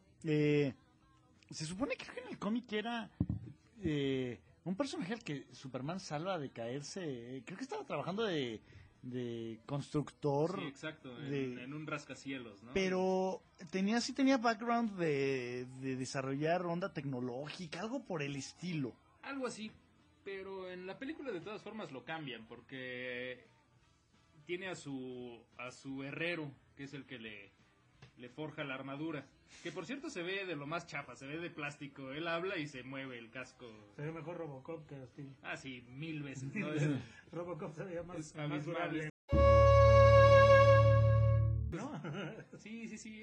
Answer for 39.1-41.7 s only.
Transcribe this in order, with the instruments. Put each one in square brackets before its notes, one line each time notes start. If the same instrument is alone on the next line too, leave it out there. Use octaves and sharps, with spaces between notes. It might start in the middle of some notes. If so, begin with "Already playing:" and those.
[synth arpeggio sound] D2 A2 [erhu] C#5